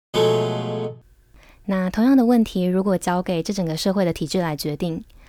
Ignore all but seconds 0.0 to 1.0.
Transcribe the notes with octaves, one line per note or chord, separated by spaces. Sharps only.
B2 F3 F#3 G#3 A3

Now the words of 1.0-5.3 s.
那同样的问题，如果交给这整个社会的体制来决定，